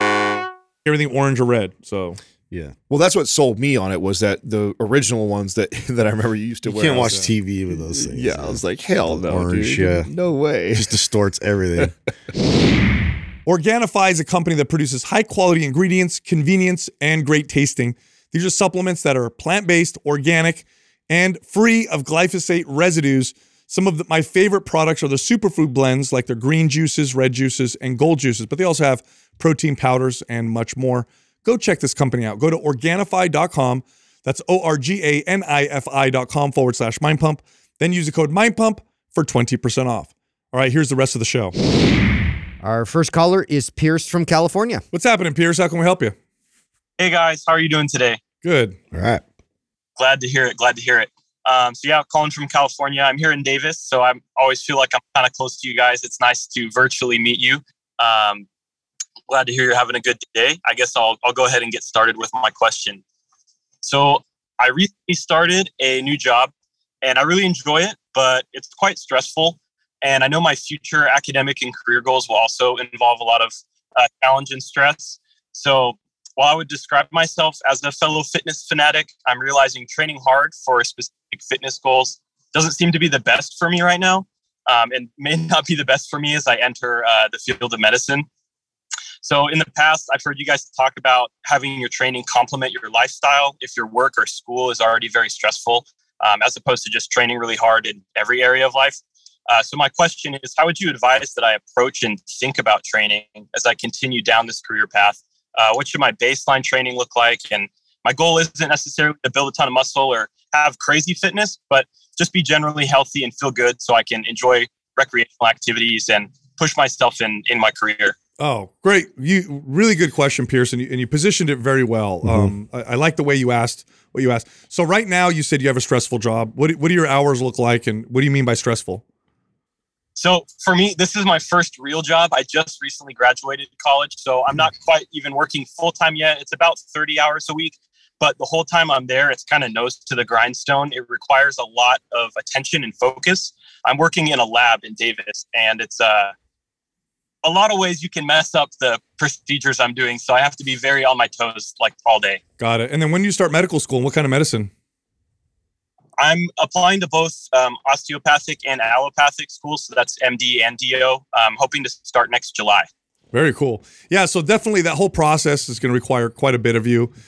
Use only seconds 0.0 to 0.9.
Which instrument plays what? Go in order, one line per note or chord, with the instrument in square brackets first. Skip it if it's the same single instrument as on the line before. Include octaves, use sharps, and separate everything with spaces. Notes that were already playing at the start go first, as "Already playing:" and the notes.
Already playing: [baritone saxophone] G#2 [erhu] F#4